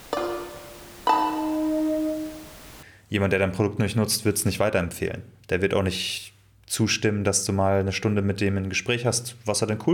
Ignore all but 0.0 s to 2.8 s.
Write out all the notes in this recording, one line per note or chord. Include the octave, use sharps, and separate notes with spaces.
F4 D5
D#4 A5 B5